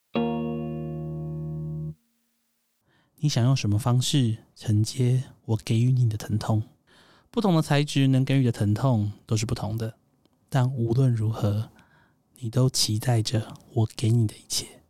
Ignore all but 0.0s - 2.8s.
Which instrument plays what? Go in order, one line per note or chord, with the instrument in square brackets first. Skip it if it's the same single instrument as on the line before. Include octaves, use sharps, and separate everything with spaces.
[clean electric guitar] D#2 F4 C#5 [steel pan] A#3